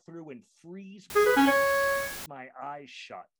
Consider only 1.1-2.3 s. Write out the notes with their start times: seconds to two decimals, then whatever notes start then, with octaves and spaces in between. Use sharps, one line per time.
1.15 G#4
1.26 B4
1.36 C#4
1.47 C#5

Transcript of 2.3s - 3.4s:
my eyes shut